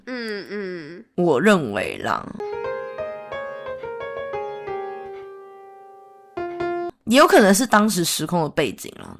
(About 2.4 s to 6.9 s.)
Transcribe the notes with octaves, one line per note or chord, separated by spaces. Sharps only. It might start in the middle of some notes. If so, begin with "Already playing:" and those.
Already playing: G#4
A#4
C5
D#5
C#5
C5
A#4
C#5
C#5
G#4
G4
F4
F4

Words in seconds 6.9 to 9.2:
也有可能是当时时空的背景啦。